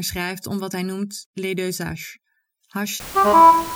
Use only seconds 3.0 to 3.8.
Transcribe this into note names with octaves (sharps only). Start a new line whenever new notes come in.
G4
G#3
E4